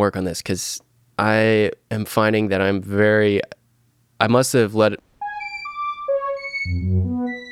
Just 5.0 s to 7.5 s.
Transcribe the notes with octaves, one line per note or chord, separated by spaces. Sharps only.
G#5
D7
D6
C#5
C#7
F2
F#2
B3
B6